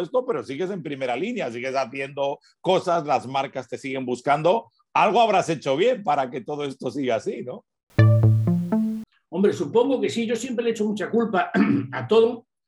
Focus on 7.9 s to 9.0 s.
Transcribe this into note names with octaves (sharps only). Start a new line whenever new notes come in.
A2 D5
A2
F3
A3